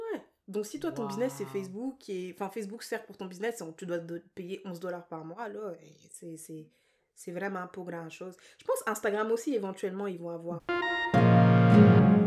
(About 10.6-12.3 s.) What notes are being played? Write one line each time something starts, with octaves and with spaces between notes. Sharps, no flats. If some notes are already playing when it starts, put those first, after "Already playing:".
F4
A#5
A#2 C#3 F3 D#5 F5
G#2 F#3 G#3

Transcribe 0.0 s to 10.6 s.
ouais. Donc si toi ton Wow. business c'est Facebook et enfin Facebook sert pour ton business et tu dois payer 11 dollars par mois là c'est c'est vraiment pas grand chose. Je pense Instagram aussi éventuellement ils vont avoir.